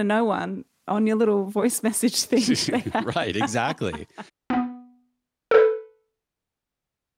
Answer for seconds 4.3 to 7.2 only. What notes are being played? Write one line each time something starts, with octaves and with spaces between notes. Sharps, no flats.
B3
A4 B4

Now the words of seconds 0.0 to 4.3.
no one on your little voice message thing. right, exactly.